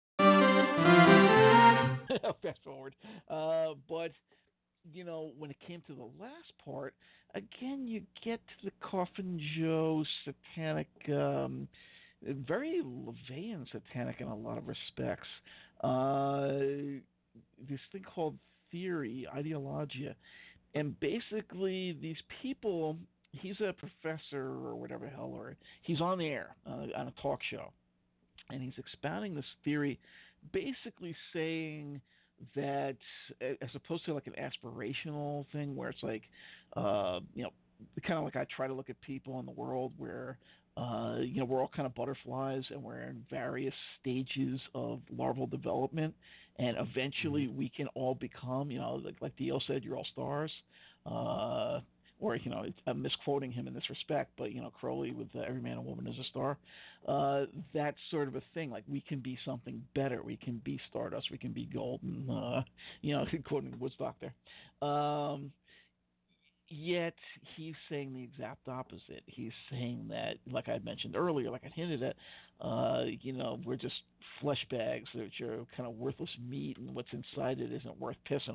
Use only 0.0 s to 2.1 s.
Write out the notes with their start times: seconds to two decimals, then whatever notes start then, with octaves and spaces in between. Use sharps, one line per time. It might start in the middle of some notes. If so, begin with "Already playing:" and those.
0.19 G3 D4 D5
0.41 C4 C5
0.48 D4
0.63 D4
0.77 E3
0.85 F3 F4
1.07 G3 C4 G4
1.29 A3 A4
1.36 C3
1.51 A#3 A#4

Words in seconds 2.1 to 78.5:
Fast forward, uh, but you know, when it came to the last part, again, you get to the Coffin Joe satanic, um, very LaVeyan satanic in a lot of respects. Uh, this thing called theory, ideologia, and basically these people he's a professor or whatever hell, or he's on the air uh, on a talk show, and he's expounding this theory, basically saying that as opposed to like an aspirational thing where it's like, uh, you know, kind of like I try to look at people in the world where uh, you know, we're all kind of butterflies and we're in various stages of larval development, and eventually mm-hmm. we can all become, you know, like, like Dio said, you're all stars. Uh, or you know, I'm misquoting him in this respect, but you know, Crowley with uh, "Every Man and Woman is a Star," uh, that sort of a thing. Like we can be something better. We can be Stardust. We can be Golden. Uh, you know, quoting Woodstock there. Um, Yet he's saying the exact opposite. He's saying that, like I mentioned earlier, like I hinted at, uh, you know, we're just flesh bags that are kind of worthless meat, and what's inside it isn't worth pissing